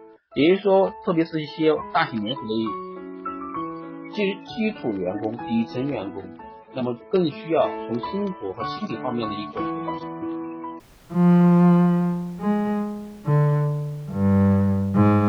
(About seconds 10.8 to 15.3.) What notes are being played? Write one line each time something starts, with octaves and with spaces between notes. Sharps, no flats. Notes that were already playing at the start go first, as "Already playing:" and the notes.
F3
G#3
D3
G2
G#2